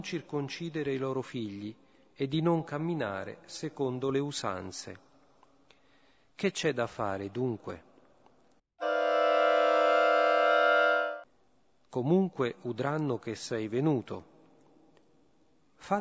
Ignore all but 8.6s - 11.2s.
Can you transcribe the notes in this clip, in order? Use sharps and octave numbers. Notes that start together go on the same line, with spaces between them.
D#4 B4 C5 D5 E5 F5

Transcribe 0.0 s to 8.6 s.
circoncidere i loro figli e di non camminare secondo le usanze. Che c'è da fare dunque?